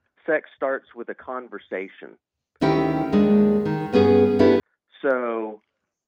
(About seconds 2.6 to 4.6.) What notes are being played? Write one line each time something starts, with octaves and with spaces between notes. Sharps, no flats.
D2 D#3 C#4 E4 G4 G5
D#2 G#3 D4
D#3
G2 B3 C#4 G#4
B3 C#4 D4 E4 G4 A4